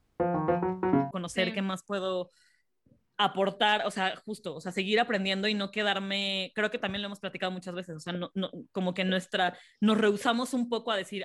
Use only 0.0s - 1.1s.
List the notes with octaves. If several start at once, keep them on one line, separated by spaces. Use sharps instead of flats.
F3
D#3
F3
F#3
F#3
C#3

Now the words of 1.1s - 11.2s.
conocer, qué más puedo aportar, o sea, justo, o sea, seguir aprendiendo y no quedarme, creo que también lo hemos platicado muchas veces, o sea, no, no, como que nuestra, nos rehusamos un poco a decir,